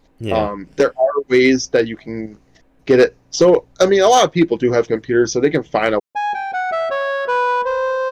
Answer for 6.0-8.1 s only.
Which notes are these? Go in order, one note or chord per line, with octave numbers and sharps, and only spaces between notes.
G#5
G5
F#5
E5
C#5
B4
C5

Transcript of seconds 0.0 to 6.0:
Yeah. um, there are ways that you can get it. So I mean, a lot of people do have computers, so they can find a